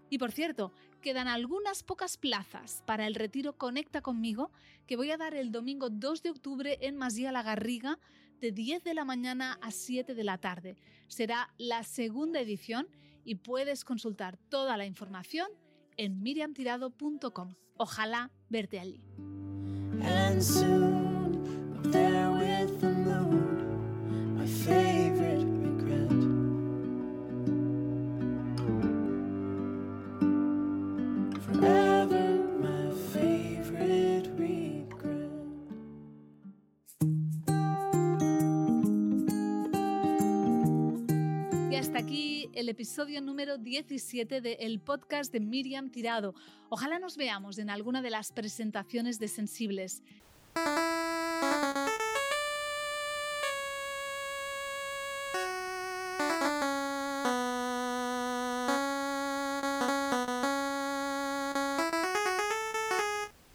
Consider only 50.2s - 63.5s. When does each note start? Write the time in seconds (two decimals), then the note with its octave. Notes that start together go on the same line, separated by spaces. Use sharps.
50.56 E4
50.66 D4
50.77 E4
51.42 C#4
51.51 D4
51.63 C#4
51.75 C#4
51.87 A4
51.99 A4
52.15 C#5
52.31 D5
53.43 C#5
55.34 F#4
56.20 D4
56.30 E4
56.41 C#4
56.45 D4
56.62 C#4
57.25 B3
58.68 C#4
59.64 C#4
59.81 B3
59.89 C#4
60.12 B3
60.27 B3
60.43 C#4
61.55 C#4
61.79 E4
61.92 E4
62.04 F#4
62.15 G#4
62.26 F#4
62.39 G#4
62.51 A4
62.75 A4
62.91 F#4
62.99 G#4